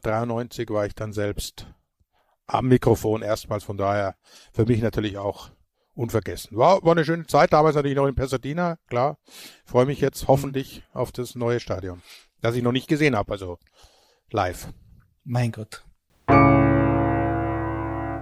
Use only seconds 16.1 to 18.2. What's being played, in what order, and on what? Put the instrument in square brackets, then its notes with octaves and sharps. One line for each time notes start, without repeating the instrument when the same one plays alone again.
[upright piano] C#2 A2 C#4 D6 C#7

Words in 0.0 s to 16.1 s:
93 war ich dann selbst am Mikrofon erstmals, von daher für mich natürlich auch unvergessen. War, war eine schöne Zeit, damals natürlich noch in Pasadena, klar. Freue mich jetzt hoffentlich auf das neue Stadion, das ich noch nicht gesehen habe, also live. Mein Gott.